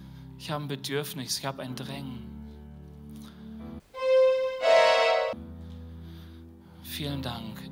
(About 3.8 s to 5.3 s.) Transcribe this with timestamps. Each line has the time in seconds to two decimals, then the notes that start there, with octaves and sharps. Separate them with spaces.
3.96 C5
4.63 A#4 C5 C#5 D#5 E5 F#5